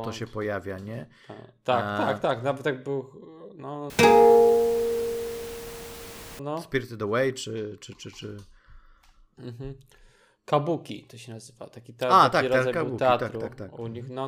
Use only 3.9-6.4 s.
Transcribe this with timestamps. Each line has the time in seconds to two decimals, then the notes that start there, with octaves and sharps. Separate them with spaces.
3.99 A#3 G#4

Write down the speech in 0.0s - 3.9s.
to się pojawia, nie? Tak, tak, A- tak, tak, nawet tak był, no,